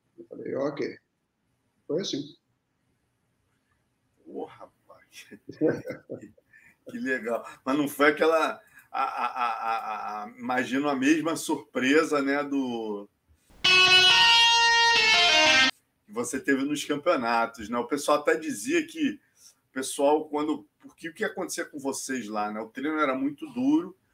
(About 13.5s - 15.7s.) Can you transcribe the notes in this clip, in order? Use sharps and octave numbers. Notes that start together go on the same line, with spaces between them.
F#4
F#4
A#4
A4
F4
D#4
C4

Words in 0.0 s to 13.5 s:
Eu falei: Ok. Foi assim. Porra, rapaz. que legal. Mas não foi aquela. A, a, a, imagino a mesma surpresa né, do